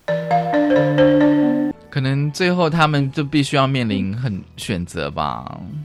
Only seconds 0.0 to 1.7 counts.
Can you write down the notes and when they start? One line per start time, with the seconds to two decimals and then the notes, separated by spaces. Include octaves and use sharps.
0.08 E3 D5
0.31 E3 F5
0.53 D4 D5
0.70 C5
0.76 D3 D5
0.98 D4 C5
1.21 D4 D5
1.42 B3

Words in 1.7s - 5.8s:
可能最后他们就必须要面临很选择吧。